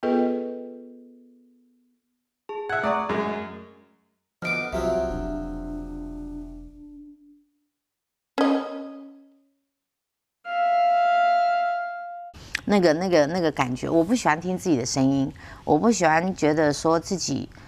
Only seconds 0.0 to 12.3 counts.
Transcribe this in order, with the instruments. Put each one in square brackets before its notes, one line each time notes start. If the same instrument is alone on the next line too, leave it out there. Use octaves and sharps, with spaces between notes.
[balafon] B3 F4 G#4 A4 B4 D#5
[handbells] G#4 A5
[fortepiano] E5 F#5 [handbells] G#6
[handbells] A3 A#5 C#6 [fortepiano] D5
[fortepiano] F#2 G#3
[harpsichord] D2 B3 D6 [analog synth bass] F3 [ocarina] D#5 [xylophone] F6 D7
[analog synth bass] C2 [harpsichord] C3 F3 F#3 [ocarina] F#4 [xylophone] E5
[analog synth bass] E1 [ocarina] D4
[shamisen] C#4 D#5
[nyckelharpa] E5 F5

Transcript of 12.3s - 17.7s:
那个那个那个感觉。我不喜欢听自己的声音，我不喜欢觉得说自己